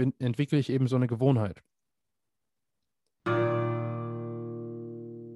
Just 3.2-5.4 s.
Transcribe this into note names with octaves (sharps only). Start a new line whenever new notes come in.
A#2 D#3 D5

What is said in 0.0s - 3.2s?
entwickle ich eben so eine Gewohnheit.